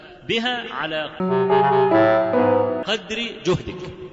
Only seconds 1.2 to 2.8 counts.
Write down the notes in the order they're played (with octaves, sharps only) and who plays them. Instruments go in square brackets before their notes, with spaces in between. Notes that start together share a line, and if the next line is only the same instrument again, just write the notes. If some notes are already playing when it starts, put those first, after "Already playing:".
Already playing: [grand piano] F#3
[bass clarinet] C3
[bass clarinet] C3 [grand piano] G#4
[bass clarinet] C#3
C3
[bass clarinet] A2 [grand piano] E4
[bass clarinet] G#2 [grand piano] B3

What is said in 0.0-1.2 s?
بها على